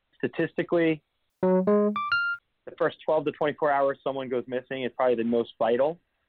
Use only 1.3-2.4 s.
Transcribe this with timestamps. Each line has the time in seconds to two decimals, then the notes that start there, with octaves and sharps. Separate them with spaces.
1.43 F#3
1.67 G#3
1.96 D6
2.12 F6